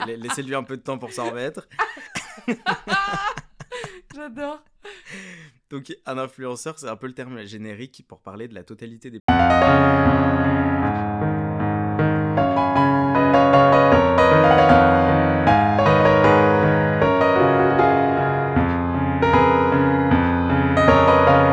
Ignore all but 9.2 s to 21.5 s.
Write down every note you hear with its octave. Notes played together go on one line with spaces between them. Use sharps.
F2 F#5
F5
D#5
C#5 F5
C#3
F2
C#3
G#2
D#3
G#2
D#3
F#2 C#5 F5
G#5 B5
C#3 G#5 B5
F#2 B4 D#5
C#5 F5
C#3 C#5 F5
B4 D#5
F2 A#4 C#5
B4 D#5
D#3
F5
F#5
C#5 F5
F2 C#5 F5
D#3
G#2 F5 G#5
C#5
D#3 B4 D#5
D#5
A#4 C#5
G#2 G#4 B4
D#3
F#2 A#4 C#5
B4 D#5
F#4
C#3 F4
F#4
F#4
F#2 F4 G#4
C#3
F2
C#3
A#4
F2 G#4 B4
C#3
F2
C#3
D#5
F2 A#4 C#5
B4 D#5
C#3 C#5 F5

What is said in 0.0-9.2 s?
La- Laissez-lui un peu de temps pour s'en remettre. J'adore. Donc, un influenceur, c'est un peu le terme générique pour parler de la totalité des